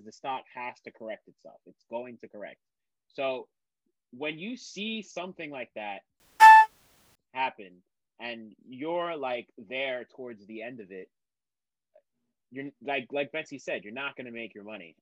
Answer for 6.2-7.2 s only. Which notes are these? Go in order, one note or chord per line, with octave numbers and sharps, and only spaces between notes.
A5